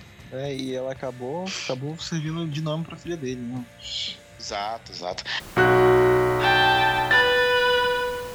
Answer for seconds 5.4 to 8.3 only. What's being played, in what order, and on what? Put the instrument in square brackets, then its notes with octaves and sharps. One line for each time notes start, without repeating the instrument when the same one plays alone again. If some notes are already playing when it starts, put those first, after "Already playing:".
[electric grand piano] B1 F#4 F#6
[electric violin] G5 A5
[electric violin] B4 [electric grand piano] A6